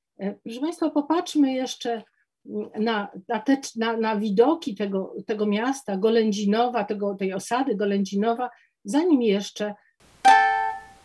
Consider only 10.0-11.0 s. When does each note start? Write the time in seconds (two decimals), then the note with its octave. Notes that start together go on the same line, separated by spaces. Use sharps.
10.25 G5
10.28 A5
10.31 A4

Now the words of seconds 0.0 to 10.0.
Proszę Państwa, popatrzmy jeszcze na, na, te, na, na widoki tego, tego miasta, Golędzinowa, tego, tej osady Golędzinowa, zanim jeszcze